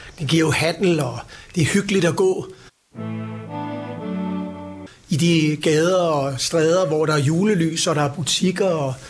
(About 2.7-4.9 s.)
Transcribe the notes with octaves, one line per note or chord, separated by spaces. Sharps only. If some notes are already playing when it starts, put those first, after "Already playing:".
A2 E3 A3
A2 E3 B3 D4
F#2 F#3 A3 D4
F#2 F#3 D4